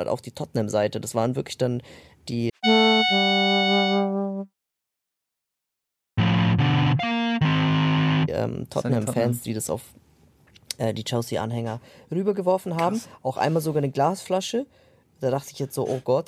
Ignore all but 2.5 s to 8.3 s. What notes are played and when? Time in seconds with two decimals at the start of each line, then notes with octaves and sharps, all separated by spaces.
2.64 A3 F#5
3.10 G3
6.18 A2 F3
6.58 B2 D3
7.00 A#3 F5
7.41 D#3 C4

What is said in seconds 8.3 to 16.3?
ähm, Tottenham-Fans, die das auf äh, die Chelsea-Anhänger rübergeworfen haben. Krass. Auch einmal sogar eine Glasflasche. Da dachte ich jetzt so, oh Gott,